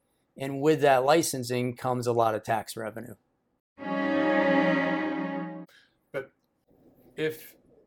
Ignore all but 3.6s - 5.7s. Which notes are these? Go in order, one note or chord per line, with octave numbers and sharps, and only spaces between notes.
F3 G3 C#4 D#4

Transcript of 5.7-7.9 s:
But if